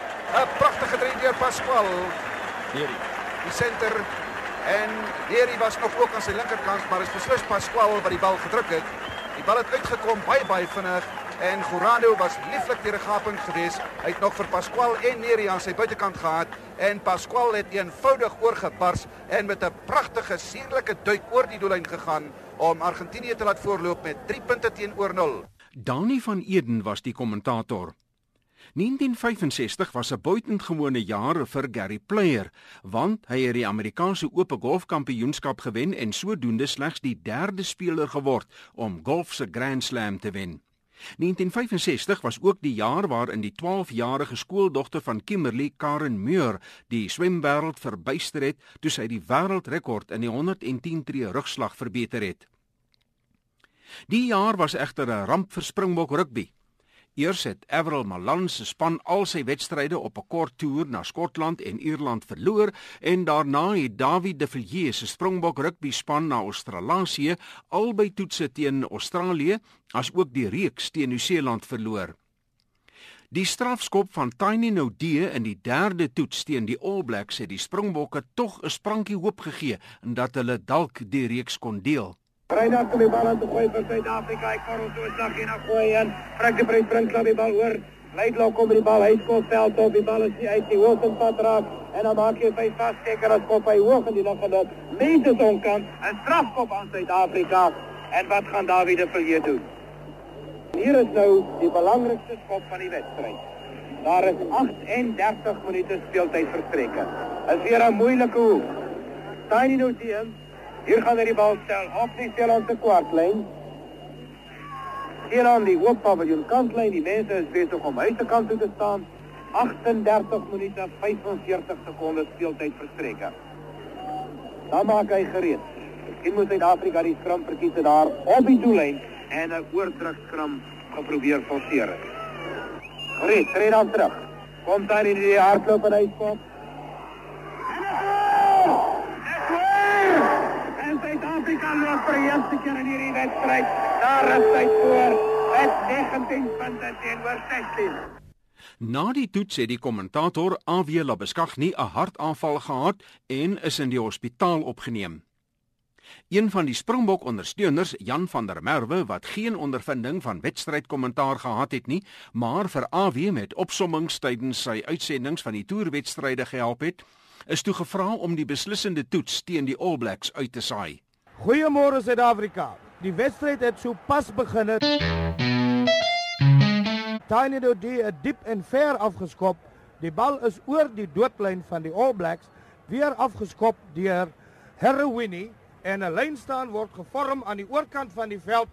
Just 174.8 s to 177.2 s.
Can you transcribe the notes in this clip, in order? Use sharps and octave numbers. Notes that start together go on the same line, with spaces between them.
D4
E2
B2
E5
F5
C#3
G#3
A3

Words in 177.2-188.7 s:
Tiny Dodie het diep en ver afgeskop. Die bal is oor die doodlyn van die All Blacks, weer afgeskop deur Herwini en 'n lyn staan word gevorm aan die oorkant van die veld,